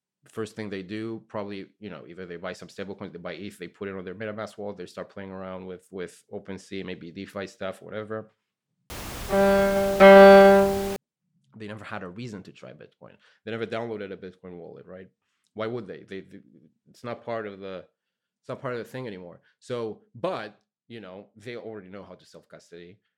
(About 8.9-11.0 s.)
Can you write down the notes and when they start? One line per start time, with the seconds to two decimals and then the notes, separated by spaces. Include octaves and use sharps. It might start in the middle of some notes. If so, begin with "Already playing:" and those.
9.31 G3
10.00 G3